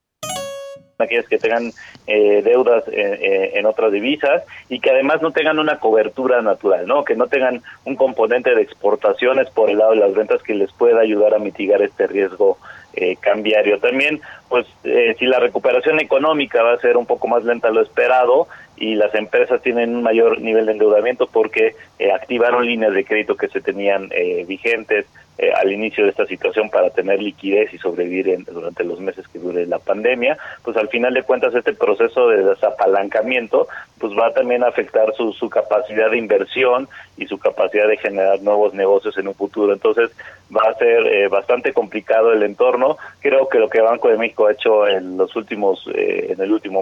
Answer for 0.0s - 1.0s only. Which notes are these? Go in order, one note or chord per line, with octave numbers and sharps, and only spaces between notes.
D#5
F#5
C#5